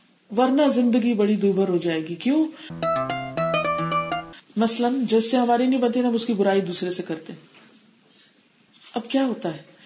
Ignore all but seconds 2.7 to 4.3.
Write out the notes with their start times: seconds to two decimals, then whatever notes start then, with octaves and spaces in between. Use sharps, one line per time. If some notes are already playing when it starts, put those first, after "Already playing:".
Already playing: E2
2.82 E5
2.96 C3
3.10 F5
3.37 E2 E5
3.54 D#5
3.64 D5
3.78 E3
3.92 D5
4.12 F5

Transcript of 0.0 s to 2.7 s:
ورنہ زندگی بڑی دوبھر ہو جائے گی۔ کیوں؟